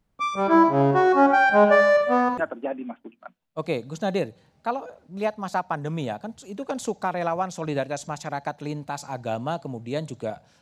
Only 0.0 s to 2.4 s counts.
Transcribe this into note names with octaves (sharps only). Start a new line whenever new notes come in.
D6
G3
E4
C#3
F#4
C#4
G5
G#3
D5
B3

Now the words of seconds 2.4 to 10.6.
dunia terjadi, Mas Budiman. Oke, Gus Nadir, kalau lihat masa pandemi ya, kan itu kan sukarelawan solidaritas masyarakat lintas agama kemudian juga